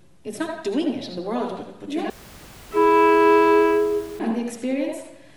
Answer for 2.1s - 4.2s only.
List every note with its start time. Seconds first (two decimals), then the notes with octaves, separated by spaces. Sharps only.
2.74 E4 G#4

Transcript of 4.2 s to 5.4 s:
having the experience.